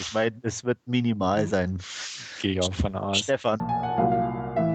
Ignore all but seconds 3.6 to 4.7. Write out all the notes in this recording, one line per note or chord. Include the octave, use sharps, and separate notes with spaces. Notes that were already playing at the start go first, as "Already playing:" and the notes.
Already playing: B1 A#2 F3 A5
G#5
F#5
C2 A#2 F#3 F5
F5
A2 E3 E5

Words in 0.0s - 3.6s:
Ich meine, es wird minimal sein. Gehe ich auch von aus. Stefan,